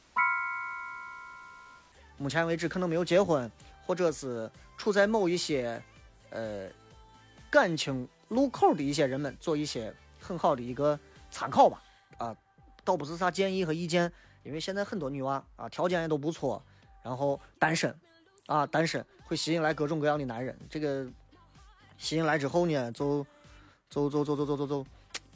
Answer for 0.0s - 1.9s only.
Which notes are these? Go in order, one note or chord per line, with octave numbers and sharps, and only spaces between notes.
B5 C6 E6 F6 B6 C#7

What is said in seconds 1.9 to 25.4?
目前为止可能没有结婚，或者是处在某一些呃感情路口的一些人们做一些很好的一个参考吧。啊，倒不是啥建议和意见，因为现在很多女娃啊条件也都不错，然后单身。啊，单身会吸引来各种各样的男人。这个吸引来之后呢，就就就就就就就